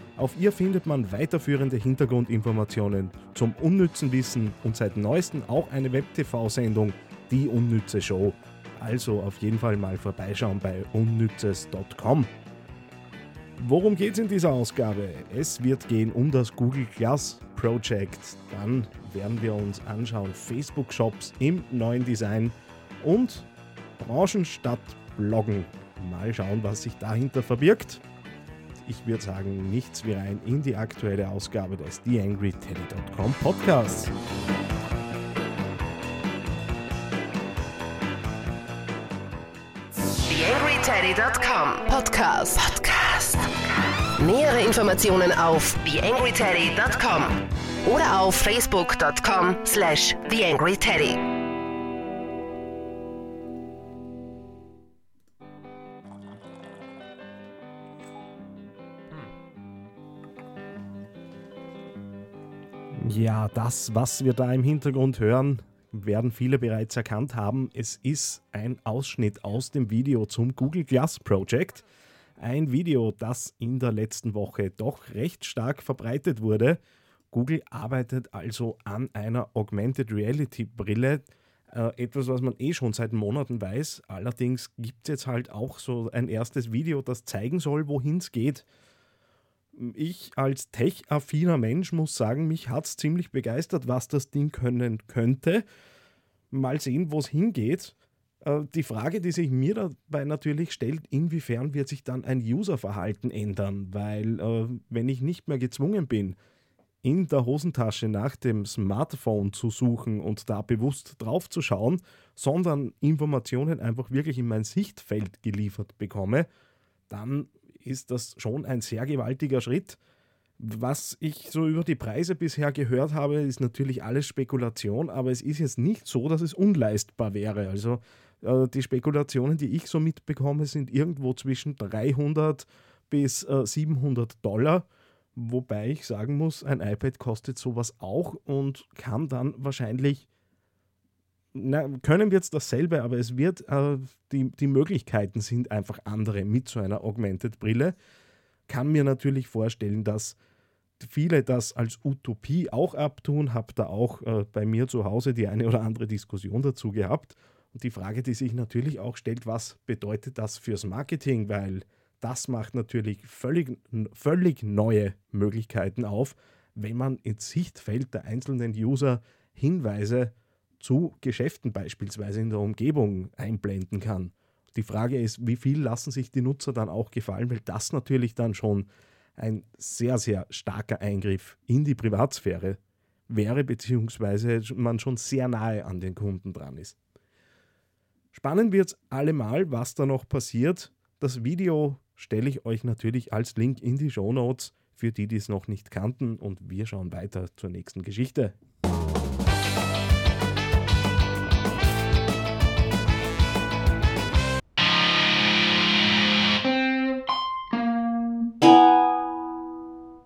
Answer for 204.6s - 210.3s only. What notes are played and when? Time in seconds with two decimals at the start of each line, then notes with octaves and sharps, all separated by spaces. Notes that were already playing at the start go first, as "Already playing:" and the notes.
204.79 G#2 F3
206.65 C4
207.29 C6
207.73 A#3
208.62 B3 E4 G#5 A#5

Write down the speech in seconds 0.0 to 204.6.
Auf ihr findet man weiterführende Hintergrundinformationen zum unnützen Wissen und seit neuestem auch eine Web-TV-Sendung, die unnütze Show. Also auf jeden Fall mal vorbeischauen bei unnützes.com. Worum geht es in dieser Ausgabe? Es wird gehen um das Google Glass Project. Dann werden wir uns anschauen Facebook-Shops im neuen Design und Branchen statt Bloggen. Mal schauen, was sich dahinter verbirgt. Ich würde sagen, nichts wie rein in die aktuelle Ausgabe des TheAngryTeddy.com Podcasts. TheAngryTeddy.com Podcast. Podcast. Nähere Informationen auf TheAngryTeddy.com oder auf Facebook.com slash TheAngryTeddy. Ja, das, was wir da im Hintergrund hören, werden viele bereits erkannt haben. Es ist ein Ausschnitt aus dem Video zum Google Glass Project. Ein Video, das in der letzten Woche doch recht stark verbreitet wurde. Google arbeitet also an einer Augmented Reality Brille. Äh, etwas, was man eh schon seit Monaten weiß. Allerdings gibt es jetzt halt auch so ein erstes Video, das zeigen soll, wohin es geht ich als tech-affiner Mensch muss sagen, mich hat es ziemlich begeistert, was das Ding können könnte. Mal sehen, wo es hingeht. Äh, die Frage, die sich mir dabei natürlich stellt, inwiefern wird sich dann ein Userverhalten ändern? Weil äh, wenn ich nicht mehr gezwungen bin, in der Hosentasche nach dem Smartphone zu suchen und da bewusst drauf zu schauen, sondern Informationen einfach wirklich in mein Sichtfeld geliefert bekomme, dann ist das schon ein sehr gewaltiger Schritt. Was ich so über die Preise bisher gehört habe, ist natürlich alles Spekulation, aber es ist jetzt nicht so, dass es unleistbar wäre. Also äh, die Spekulationen, die ich so mitbekomme, sind irgendwo zwischen 300 bis äh, 700 Dollar. Wobei ich sagen muss, ein iPad kostet sowas auch und kann dann wahrscheinlich na, können wir jetzt dasselbe, aber es wird, äh, die, die Möglichkeiten sind einfach andere mit so einer Augmented-Brille. Kann mir natürlich vorstellen, dass viele das als Utopie auch abtun. Habe da auch äh, bei mir zu Hause die eine oder andere Diskussion dazu gehabt. Und die Frage, die sich natürlich auch stellt, was bedeutet das fürs Marketing? Weil das macht natürlich völlig, völlig neue Möglichkeiten auf, wenn man ins Sichtfeld der einzelnen User Hinweise zu Geschäften beispielsweise in der Umgebung einblenden kann. Die Frage ist, wie viel lassen sich die Nutzer dann auch gefallen, weil das natürlich dann schon ein sehr, sehr starker Eingriff in die Privatsphäre wäre, beziehungsweise man schon sehr nahe an den Kunden dran ist. Spannend wird es allemal, was da noch passiert. Das Video stelle ich euch natürlich als Link in die Show Notes für die, die es noch nicht kannten und wir schauen weiter zur nächsten Geschichte.